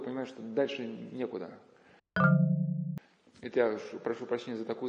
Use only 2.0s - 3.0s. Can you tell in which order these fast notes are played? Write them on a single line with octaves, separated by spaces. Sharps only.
F#3 D3 F3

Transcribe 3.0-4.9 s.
Это я прошу прощения за такую